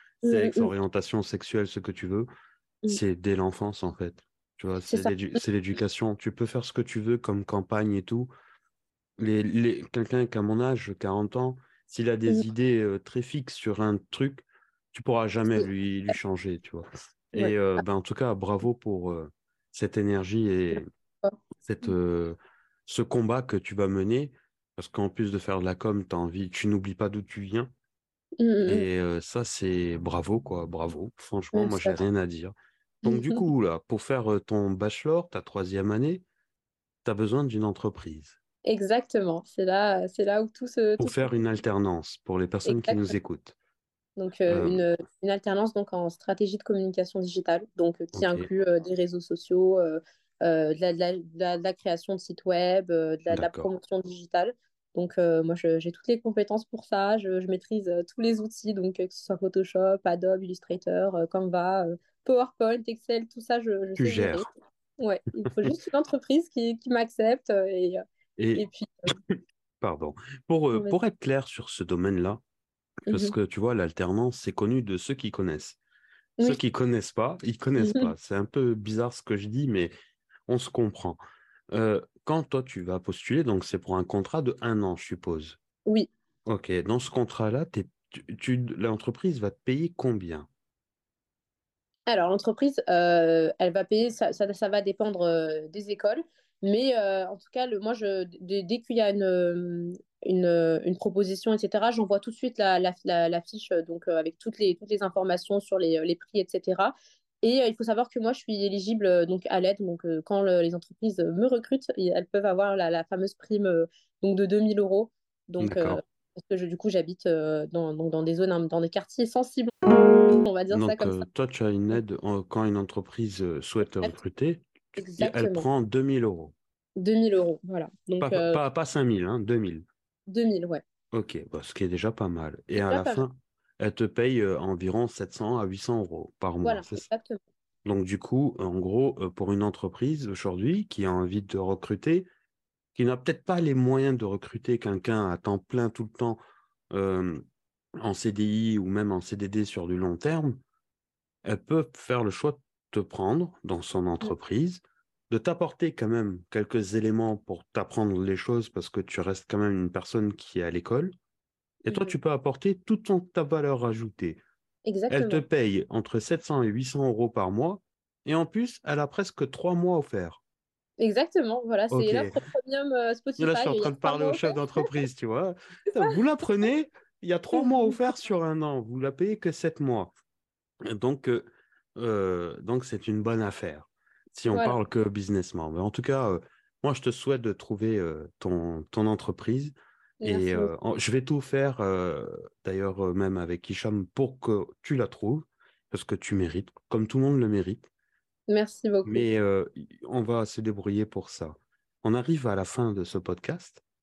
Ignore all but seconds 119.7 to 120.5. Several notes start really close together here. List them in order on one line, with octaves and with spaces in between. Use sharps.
F#4 G#3 A#3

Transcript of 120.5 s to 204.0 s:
on va dire ça comme ça. Toi, tu as une aide quand une entreprise souhaite te recruter. Elle prend 2000 euros. 2000 euros, voilà. Donc, pas, pas, pas 5000, hein, 2000. 2000, ouais. Ok, bah, ce qui est déjà pas mal. Et à la fin, elle te paye environ 700 à 800 euros par mois. Voilà, exactement. Donc du coup, en gros, euh, pour une entreprise aujourd'hui qui a envie de recruter, qui n'a peut-être pas les moyens de recruter quelqu'un à temps plein tout le temps euh, en CDI ou même en CDD sur du long terme, elle peut faire le choix de te prendre dans son entreprise, de t'apporter quand même quelques éléments pour t'apprendre les choses parce que tu restes quand même une personne qui est à l'école. Et toi, tu peux apporter toute ta valeur ajoutée. Elle te paye entre 700 et 800 euros par mois. Et en plus, elle a presque trois mois offerts. Exactement, voilà, c'est l'offre premium euh, Spotify. Là, je suis en train de parler au chef d'entreprise, tu vois. Vous la prenez, il y a trois mois offerts sur un an, vous la payez que sept mois. Donc, euh, euh, donc c'est une bonne affaire si on parle que businessment. Mais en tout cas, moi, je te souhaite de trouver ton, ton entreprise et euh, je vais tout faire, euh, d'ailleurs, euh, même avec Hicham, pour que tu la trouves, parce que tu mérites, comme tout le monde le mérite. Merci beaucoup. Mais on va se débrouiller pour ça. On arrive à la fin de ce podcast